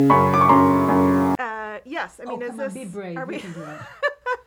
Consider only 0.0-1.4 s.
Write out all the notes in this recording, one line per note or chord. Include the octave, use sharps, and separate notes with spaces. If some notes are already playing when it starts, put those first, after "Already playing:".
Already playing: C#3
F#2 B5 C#6
D6
C#6
F#2 A#5 C6
F#2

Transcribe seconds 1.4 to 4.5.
Uh, yes, I Oh, mean, is come this? on, be brave. Are we? can do it.